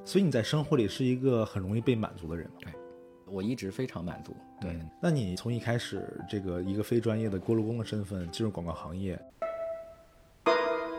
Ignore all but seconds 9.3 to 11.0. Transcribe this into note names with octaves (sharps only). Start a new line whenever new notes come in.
E5
E4 A#4 B4 C6 D6 D#6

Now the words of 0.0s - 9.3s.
所以你在生活里是一个很容易被满足的人吗？对。我一直非常满足。对，那你从一开始这个一个非专业的锅炉工的身份进入广告行业，